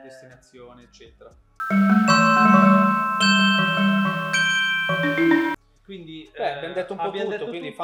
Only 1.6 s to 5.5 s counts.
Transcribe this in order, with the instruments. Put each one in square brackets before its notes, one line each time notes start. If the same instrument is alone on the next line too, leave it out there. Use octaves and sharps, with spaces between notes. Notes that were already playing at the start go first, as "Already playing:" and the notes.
Already playing: [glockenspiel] E6 G6
[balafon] G3
A3
[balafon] E3 [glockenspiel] C6 E6 G6 E7
[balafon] A3
G3
E3
G3
[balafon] G3 [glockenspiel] G6 E7 G7
[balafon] G3
E3
G3
E3
[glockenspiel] G6 D7 G7
[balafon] E3
D4
E4
D4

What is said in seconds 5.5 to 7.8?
Quindi Beh, abbiamo detto un po' tutto, detto quindi tutto.